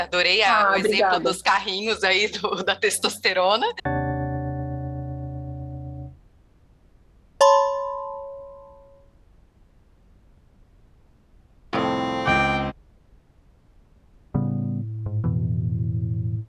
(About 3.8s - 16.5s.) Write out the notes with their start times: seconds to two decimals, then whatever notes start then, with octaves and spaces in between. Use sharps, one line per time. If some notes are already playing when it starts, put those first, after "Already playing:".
3.85 D#2 C3 D4 C#5 F#5 A6
7.41 C#5 A5 B5 C6
11.73 C2 F2 A2 C4
12.26 C#2 G5 D6
14.34 A2 C#3 G3 B3
15.06 G#2
15.24 F2 B2 E3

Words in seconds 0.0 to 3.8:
Adorei a, ah, o exemplo dos carrinhos aí do, da testosterona,